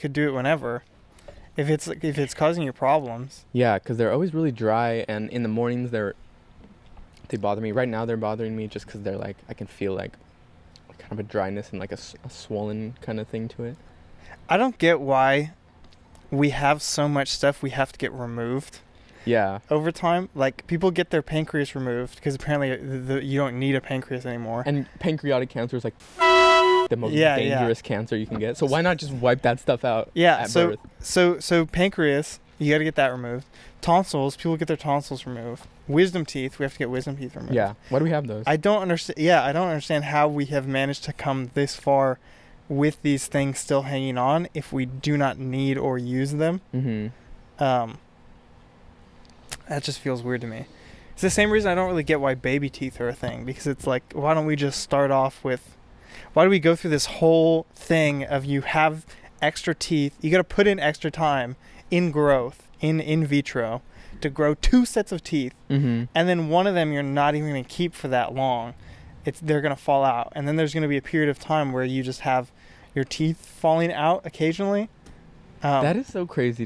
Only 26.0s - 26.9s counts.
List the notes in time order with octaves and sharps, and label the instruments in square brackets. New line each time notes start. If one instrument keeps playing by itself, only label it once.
[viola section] F#4 [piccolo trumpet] E5 [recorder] B5